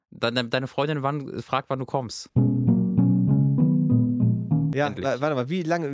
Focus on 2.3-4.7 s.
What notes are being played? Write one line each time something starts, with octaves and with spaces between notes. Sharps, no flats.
B2 G#3 C#4
A#2 F#3 A#3
B2 F#3 C#4
C#3 G#3 C#4
D#3 F#3 B3
A#2 G#3 B3
A#2 F3 G#3
D#3 A#3 C#4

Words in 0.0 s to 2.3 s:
Deine, deine Freundin wann, fragt, wann du kommst.